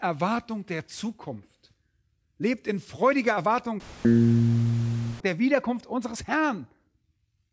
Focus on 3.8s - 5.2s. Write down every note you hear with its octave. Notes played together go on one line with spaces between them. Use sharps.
A#2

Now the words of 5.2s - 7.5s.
der Wiederkunft unseres Herrn.